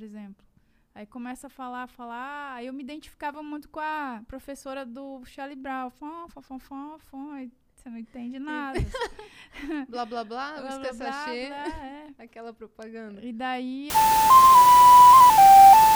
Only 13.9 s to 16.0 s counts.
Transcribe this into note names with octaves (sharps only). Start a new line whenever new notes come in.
A5
C6
C6
B5
B5
C6
B5
A5
G5
A5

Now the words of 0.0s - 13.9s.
exemplo. Aí começa a falar, falar. Aí eu me identificava muito com a professora do Charlie Brown. Fom, fom, fom, fom, fom. Aí você não entende nada. Blá, blá, blá, Blá, blá, sachê. blá, é. Aquela propaganda. E daí